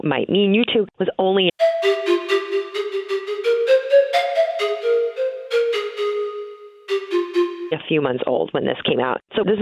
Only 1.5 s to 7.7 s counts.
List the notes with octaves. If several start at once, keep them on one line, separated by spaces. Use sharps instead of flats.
E5
G4
F4
G4
G4
G#4
G4
G4
G#4
A#4
C5
C#5
F5
E5
G#4
A#4
C5
A#4
G#4
G#4
G4
F4
F4